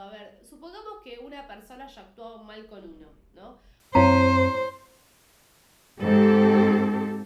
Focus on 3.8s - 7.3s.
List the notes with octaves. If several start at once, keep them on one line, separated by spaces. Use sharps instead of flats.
F#2 C4 E4 C5 C#5 A#5
G#2 C4 G4 A4